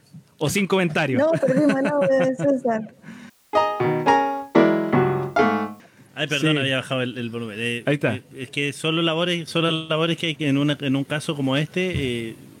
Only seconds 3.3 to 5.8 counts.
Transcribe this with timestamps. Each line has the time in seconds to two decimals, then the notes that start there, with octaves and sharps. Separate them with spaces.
3.53 G#4 D#5 A#5
3.80 B2 D#3
4.06 C#4 G#4 A#4 G#5 A#5
4.55 E3 F#3 G#3 E4 A#4 D5
4.93 C#2 G2 F#3 F#4
5.36 G#2 A3 G#4 F5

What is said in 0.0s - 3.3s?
O sin comentario. No, perdimos el audio de César.